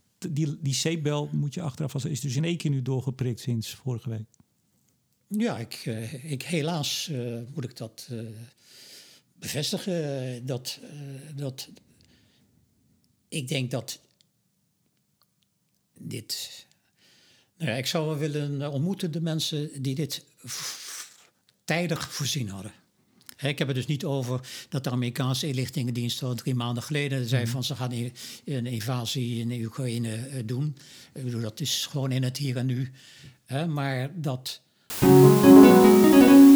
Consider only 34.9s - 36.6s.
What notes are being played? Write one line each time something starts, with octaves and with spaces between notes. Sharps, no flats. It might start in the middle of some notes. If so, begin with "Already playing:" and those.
C#3 F#3
G#3
F#3 C#4
G#3
B3
F#3
G#3
D#4
C#4
B3
C#4